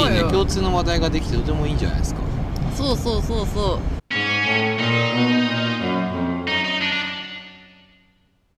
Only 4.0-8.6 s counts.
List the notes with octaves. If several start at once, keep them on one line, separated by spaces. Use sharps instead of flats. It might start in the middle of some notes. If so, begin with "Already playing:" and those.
G#2 C#4
A2
A#2 D#4
B2
A#2
F#2
F2
F#2 D#4
D#4
D4
D4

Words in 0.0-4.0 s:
いいね共通の話題ができてとてもいいんじゃないですか。そうそうそうそう。